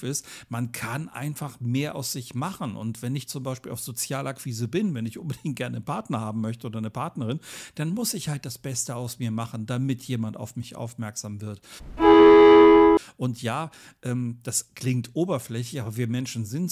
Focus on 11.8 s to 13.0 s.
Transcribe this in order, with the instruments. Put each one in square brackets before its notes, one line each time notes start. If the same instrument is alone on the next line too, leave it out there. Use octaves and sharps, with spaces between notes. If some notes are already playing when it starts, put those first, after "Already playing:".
[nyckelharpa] E4 G#4